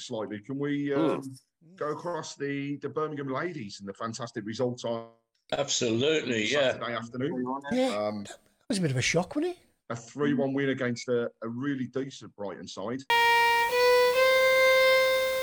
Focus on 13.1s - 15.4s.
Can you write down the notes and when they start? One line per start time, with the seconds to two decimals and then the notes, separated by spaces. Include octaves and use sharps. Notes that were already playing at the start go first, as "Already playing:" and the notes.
Already playing: A#4
13.70 B4
14.15 C5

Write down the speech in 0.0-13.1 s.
slightly, can we um, go across the, the Birmingham ladies and the fantastic results on Absolutely, yeah. Afternoon? Yeah. Um, It was a bit of a shock, wasn't it? a 3 1 win against a, a really decent Brighton side.